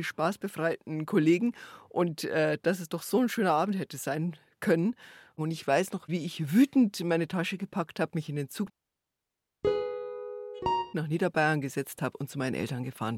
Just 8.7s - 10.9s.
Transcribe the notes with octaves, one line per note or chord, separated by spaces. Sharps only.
G#4 B4
F#4 A#5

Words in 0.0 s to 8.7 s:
spaßbefreiten Kollegen und äh, dass es doch so ein schöner Abend hätte sein können. Und ich weiß noch, wie ich wütend meine Tasche gepackt habe, mich in den Zug